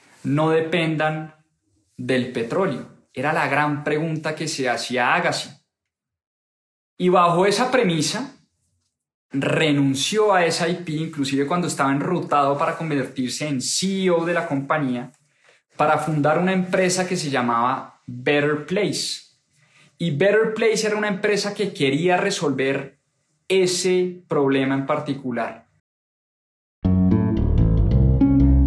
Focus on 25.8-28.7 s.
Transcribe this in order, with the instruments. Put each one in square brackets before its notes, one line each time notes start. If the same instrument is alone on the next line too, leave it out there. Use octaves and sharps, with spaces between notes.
[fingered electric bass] F#2
A2
D1
A1
G1
C2
C#4
C2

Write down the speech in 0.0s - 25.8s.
no dependan del petróleo? Era la gran pregunta que se hacía Agassi. Y bajo esa premisa, renunció a SIP, inclusive cuando estaba enrutado para convertirse en CEO de la compañía, para fundar una empresa que se llamaba Better Place. Y Better Place era una empresa que quería resolver ese problema en particular.